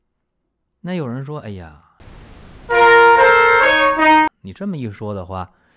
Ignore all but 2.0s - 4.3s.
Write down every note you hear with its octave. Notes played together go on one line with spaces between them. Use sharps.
F4 A#4
A4 A#4 C5
D#4 C#5
D#4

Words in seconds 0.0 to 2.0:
那有人说，哎呀。